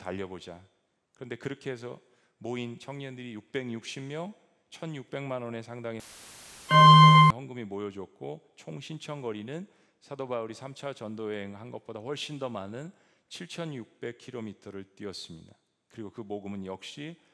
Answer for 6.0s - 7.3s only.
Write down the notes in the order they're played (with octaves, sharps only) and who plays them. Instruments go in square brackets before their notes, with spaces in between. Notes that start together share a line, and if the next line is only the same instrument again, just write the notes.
[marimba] D#3 [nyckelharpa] C6